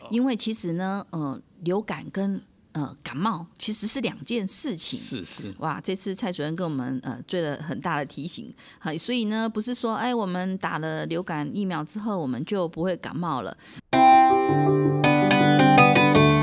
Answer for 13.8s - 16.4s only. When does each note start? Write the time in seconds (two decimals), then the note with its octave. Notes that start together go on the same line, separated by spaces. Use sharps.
13.93 C4 E4
14.12 E4
14.30 G4
14.49 D3
14.66 G4
14.85 D3
15.04 B3 D4
15.22 G3
15.31 B3
15.40 D3
15.59 G3 C4
15.77 B3 D4
15.95 D3 B3
16.15 D2 A3